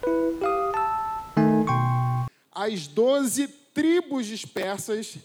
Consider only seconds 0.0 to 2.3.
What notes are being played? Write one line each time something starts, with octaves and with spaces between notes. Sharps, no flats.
E4 B4
G4 F5 D#6
A5 E6
D#3 A3 D#4 G#5
B2 G5 C6 C#6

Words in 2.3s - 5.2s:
as doze tribos dispersas